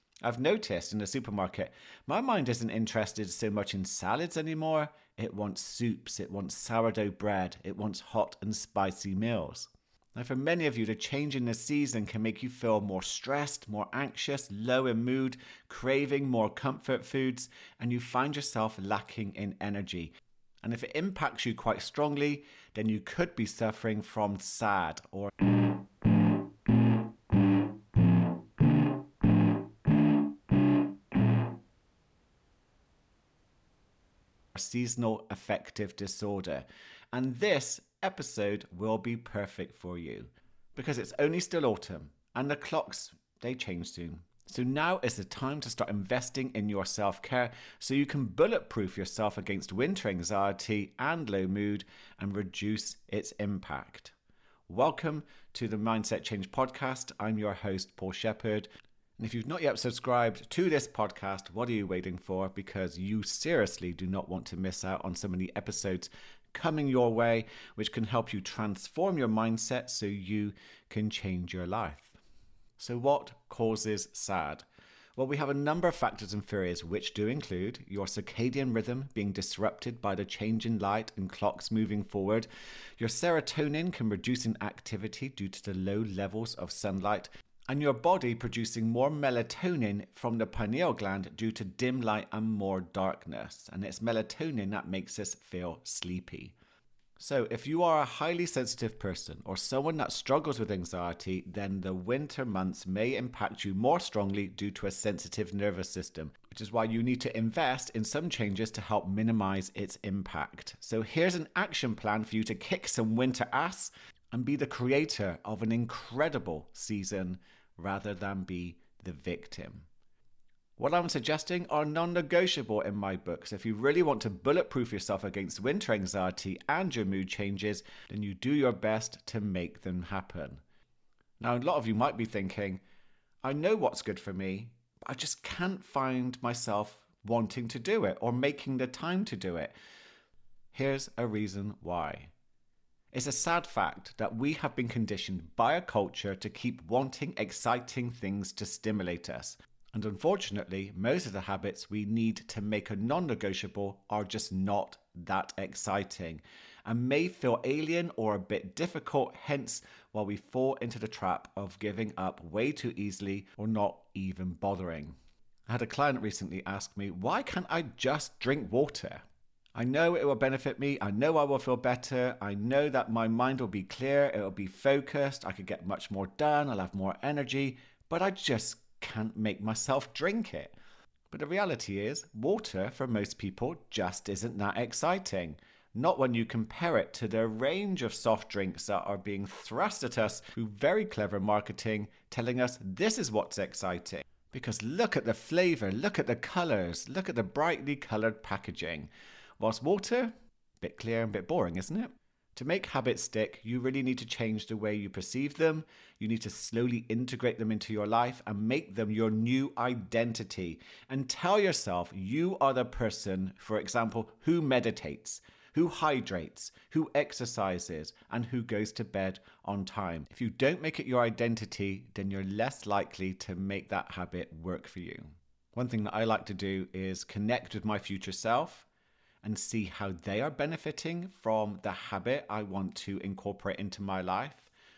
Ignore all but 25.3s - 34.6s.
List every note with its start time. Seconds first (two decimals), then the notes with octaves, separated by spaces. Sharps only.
25.41 A#2 G3 D4
26.05 A2 F3 A3 D4
26.68 A#2 A3 C4
27.32 A2 G3 D4
27.96 A2 F3 C4
28.60 C3 D#3 A#3 D4
29.24 A2 F3 A3 D4
29.87 D#3 A3 D4
30.51 C3 G3 D4
31.15 A#2 G3 C4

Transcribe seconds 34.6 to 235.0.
seasonal affective disorder. And this episode will be perfect for you because it's only still autumn and the clocks they change soon. So now is the time to start investing in your self care so you can bulletproof yourself against winter anxiety and low mood and reduce its impact. Welcome to the Mindset Change Podcast. I'm your host, Paul Shepard. And if you've not yet subscribed to this podcast, what are you waiting for? Because you seriously do not want to miss out on so many episodes coming your way, which can help you transform your mindset so you can change your life. So, what causes SAD? Well, we have a number of factors and theories, which do include your circadian rhythm being disrupted by the change in light and clocks moving forward. Your serotonin can reduce in activity due to the low levels of sunlight. And your body producing more melatonin from the pineal gland due to dim light and more darkness. And it's melatonin that makes us feel sleepy. So, if you are a highly sensitive person or someone that struggles with anxiety, then the winter months may impact you more strongly due to a sensitive nervous system, which is why you need to invest in some changes to help minimize its impact. So, here's an action plan for you to kick some winter ass and be the creator of an incredible season rather than be the victim. What I'm suggesting are non negotiable in my books. If you really want to bulletproof yourself against winter anxiety and your mood changes, then you do your best to make them happen. Now, a lot of you might be thinking, I know what's good for me, but I just can't find myself wanting to do it or making the time to do it. Here's a reason why. It's a sad fact that we have been conditioned by a culture to keep wanting exciting things to stimulate us. And unfortunately, most of the habits we need to make a non negotiable are just not that exciting and may feel alien or a bit difficult, hence, why we fall into the trap of giving up way too easily or not even bothering. I had a client recently ask me, why can't I just drink water? I know it will benefit me. I know I will feel better. I know that my mind will be clear. It will be focused. I could get much more done. I'll have more energy. But I just can't make myself drink it. But the reality is, water for most people just isn't that exciting. Not when you compare it to the range of soft drinks that are being thrust at us through very clever marketing, telling us this is what's exciting. Because look at the flavour, look at the colours, look at the brightly coloured packaging. Whilst water, bit clear and bit boring, isn't it? To make habits stick, you really need to change the way you perceive them. You need to slowly integrate them into your life and make them your new identity. And tell yourself you are the person, for example, who meditates, who hydrates, who exercises, and who goes to bed on time. If you don't make it your identity, then you're less likely to make that habit work for you. One thing that I like to do is connect with my future self and see how they are benefiting from the habit I want to incorporate into my life.